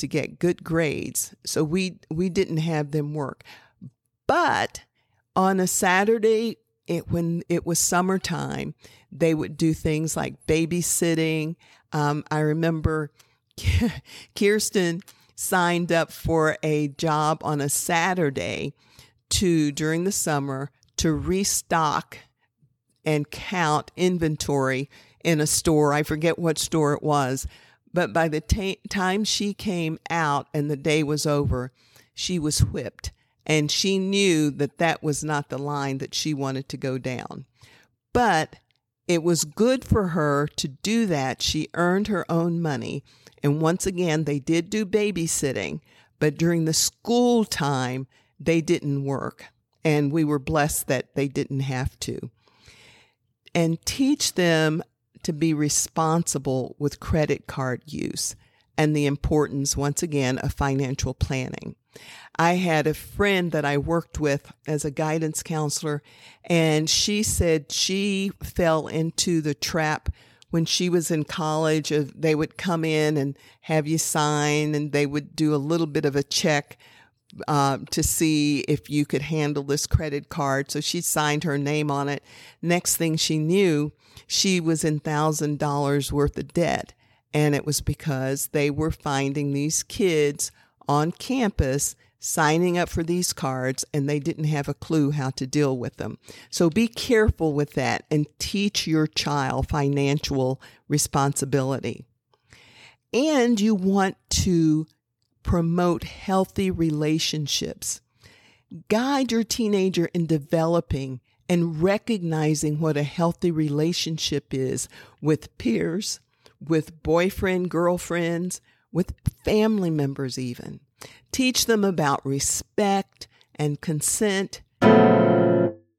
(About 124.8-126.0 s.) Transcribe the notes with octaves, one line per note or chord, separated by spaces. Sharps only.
A#2 C#3 F3 F#3 A3 B3